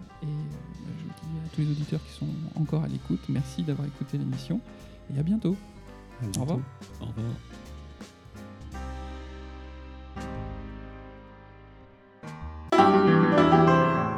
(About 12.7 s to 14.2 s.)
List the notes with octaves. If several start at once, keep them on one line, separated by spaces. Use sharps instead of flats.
E4
G2 G4
G2
E3
E3
D4
E2 E4
E3 G4
C3 C5
E2
A2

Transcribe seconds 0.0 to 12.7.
Et euh, je dis à tous les auditeurs qui sont encore à l'écoute, merci d'avoir écouté l'émission et à bientôt. À Au revoir. bientôt. Au revoir.